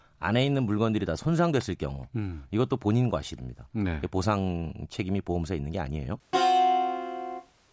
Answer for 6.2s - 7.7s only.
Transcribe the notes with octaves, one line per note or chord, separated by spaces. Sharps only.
C4 F4 F#4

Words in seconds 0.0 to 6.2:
안에 있는 물건들이 다 손상됐을 경우 음. 이것도 본인 과실입니다. 네. 보상 책임이 보험사에 있는 게 아니에요.